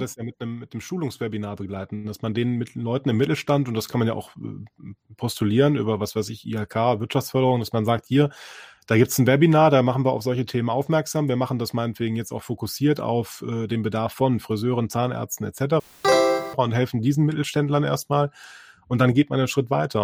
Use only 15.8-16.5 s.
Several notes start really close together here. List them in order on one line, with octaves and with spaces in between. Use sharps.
G4 C5 E4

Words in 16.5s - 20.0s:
und helfen diesen Mittelständlern erstmal und dann geht man einen Schritt weiter.